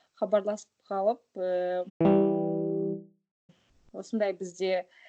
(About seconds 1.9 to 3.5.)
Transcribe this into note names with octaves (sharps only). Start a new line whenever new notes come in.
E3 G3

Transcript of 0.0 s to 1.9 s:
хабарласып қалып